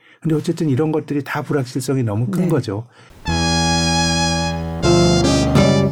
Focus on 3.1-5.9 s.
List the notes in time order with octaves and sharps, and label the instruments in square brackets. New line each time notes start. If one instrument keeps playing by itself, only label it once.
[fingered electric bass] E2 [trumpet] G#5
[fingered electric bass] D2 B2 [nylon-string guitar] F3 E5 [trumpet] F5
[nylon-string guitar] C#4 D#5 [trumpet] G4
[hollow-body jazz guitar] C#2 F#2 G3 [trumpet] D5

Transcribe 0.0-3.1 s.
근데 어쨌든 이런 것들이 다 불확실성이 너무 큰 네. 거죠.